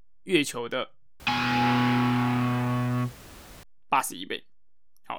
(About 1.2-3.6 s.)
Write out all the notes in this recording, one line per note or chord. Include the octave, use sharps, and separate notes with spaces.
B2 G#5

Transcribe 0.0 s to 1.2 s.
月球的